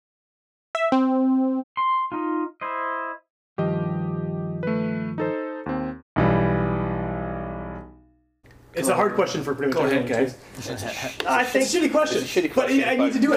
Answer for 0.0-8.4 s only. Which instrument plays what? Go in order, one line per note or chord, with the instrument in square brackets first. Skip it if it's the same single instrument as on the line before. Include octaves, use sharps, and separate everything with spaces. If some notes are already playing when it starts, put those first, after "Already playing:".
[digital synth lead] E5
C4
[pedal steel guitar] C6
D#4 F4
E4 C5 D#5
[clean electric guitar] G2 D#3 F3 [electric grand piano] G4 D#5
[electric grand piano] A3 B4
D#4 A4 C5
D#2 C4
[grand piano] B1 E3 G3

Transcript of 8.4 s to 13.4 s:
It's a hard question for pretty much Go ahead, everyone. guys. too. I think it's a shitty question. It's a shitty But question, I need to do it.